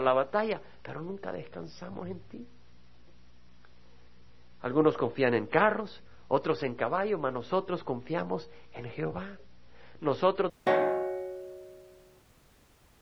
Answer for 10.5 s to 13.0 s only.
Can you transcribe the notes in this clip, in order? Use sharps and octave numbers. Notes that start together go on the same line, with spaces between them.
F#4 C#5 D#5 F5 F#5 G#5